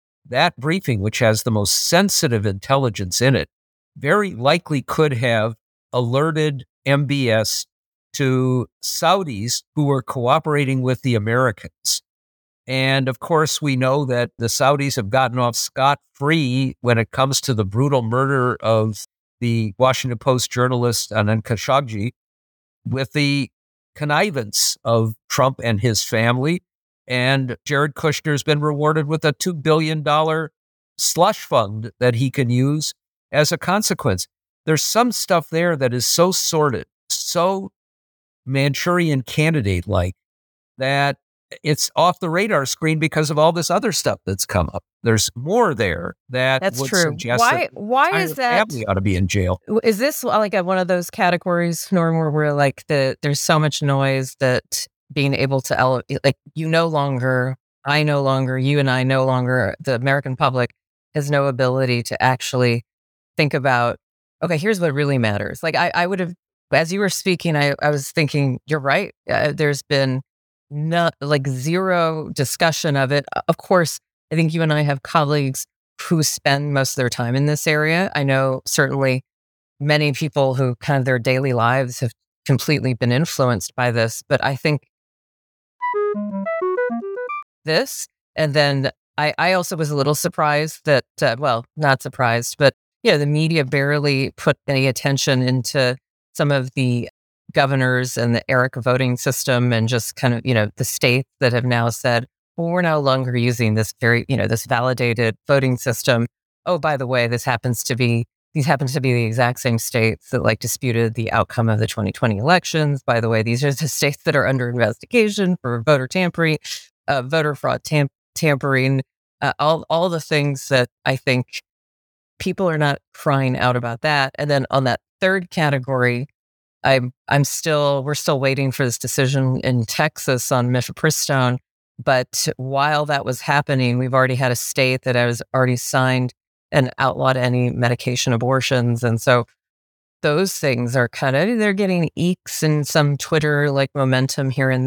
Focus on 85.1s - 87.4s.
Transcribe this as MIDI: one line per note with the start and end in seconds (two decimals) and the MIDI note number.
85.82 85.94 83
85.94 86.10 68
86.14 86.26 56
86.31 86.43 55
86.46 86.60 76
86.61 86.76 66
86.77 86.89 71
86.90 86.98 58
87.02 87.13 67
87.16 87.24 71
87.29 87.39 86